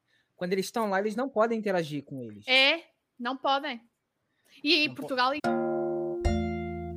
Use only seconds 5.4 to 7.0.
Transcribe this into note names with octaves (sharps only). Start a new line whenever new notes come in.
D#2 A#3 F4 D#5
E2 A3 D5 F5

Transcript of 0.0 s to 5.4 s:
quando eles estão lá, eles não podem interagir com eles. É, não podem. E em Portugal pode.